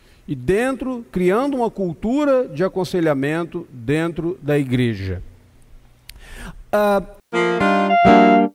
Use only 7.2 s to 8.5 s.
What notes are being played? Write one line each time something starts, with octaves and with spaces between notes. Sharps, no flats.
F3 A3 A#3
G3 D4 D#4 F4
F5
F3 G3 A#3 D4 E4 F#4